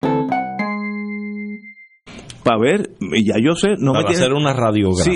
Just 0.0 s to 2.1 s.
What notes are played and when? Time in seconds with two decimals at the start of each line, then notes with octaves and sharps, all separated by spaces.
0.03 D2 E3 C4 A4
0.29 C2 F#5
0.59 G#3 C7